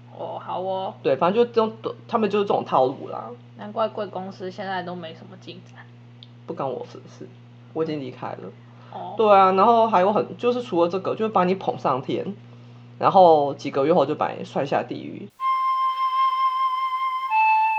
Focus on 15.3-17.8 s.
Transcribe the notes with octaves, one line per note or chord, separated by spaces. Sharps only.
C6
A5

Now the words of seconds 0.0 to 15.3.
哦，好哦，对，反正就这种，他们就是这种套路啦，难怪贵公司现在都没什么进展。不关我什么事，我已经离开了。哦，对啊，然后还有很就是除了这个，就是把你捧上天，然后几个月后就把你摔下地狱。